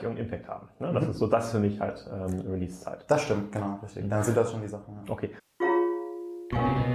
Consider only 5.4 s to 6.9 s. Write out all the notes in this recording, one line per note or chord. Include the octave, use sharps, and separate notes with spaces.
F4 G#4 C#5 F5 A#5
B2 A#4 C#5 F5 G#5 C#6
C3
B2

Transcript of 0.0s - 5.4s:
irgendeinen Impact haben. Ne? Das mhm. ist so, das ist für mich halt ähm, Release-Zeit. Das stimmt, genau, richtig. Dann sind das schon die Sachen. Ja. Okay.